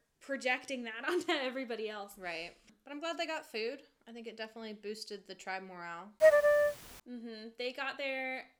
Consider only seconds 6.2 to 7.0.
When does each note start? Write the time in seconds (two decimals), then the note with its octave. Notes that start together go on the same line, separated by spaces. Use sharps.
6.21 D#5
6.31 D5
6.42 D5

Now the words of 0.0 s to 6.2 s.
projecting that onto everybody else. Right. But I'm glad they got food. I think it definitely boosted the tribe morale.